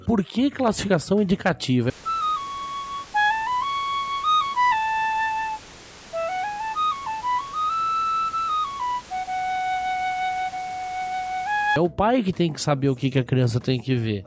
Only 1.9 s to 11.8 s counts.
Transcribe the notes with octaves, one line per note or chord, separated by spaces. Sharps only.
E6
D#6
C#6
G#5
A5
B5
C#6
D#6
C#6
B5
A5
E5
F#5
G#5
A5
D#6
C#6
A5
B5
C#6
D#6
E6
E6
D#6
C#6
B5
F#5
F#5
F#5
G#5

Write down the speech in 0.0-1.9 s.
Por que classificação indicativa?